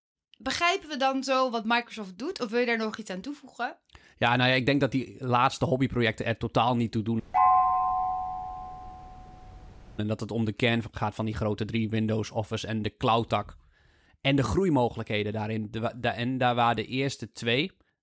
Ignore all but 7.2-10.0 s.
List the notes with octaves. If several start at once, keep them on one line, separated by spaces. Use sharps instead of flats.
F#5 G#5 A#5 C6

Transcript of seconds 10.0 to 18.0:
En dat het om de kern gaat van die grote drie: Windows, Office en de cloud-tak. En de groeimogelijkheden daarin. En daar waren de eerste twee,